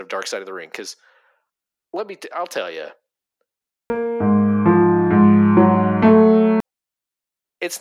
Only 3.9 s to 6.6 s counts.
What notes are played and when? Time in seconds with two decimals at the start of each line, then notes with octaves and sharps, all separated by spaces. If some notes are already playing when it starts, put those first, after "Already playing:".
Already playing: A#3
4.20 G#2
4.66 F3
5.11 G#2
5.57 F#3
6.02 A3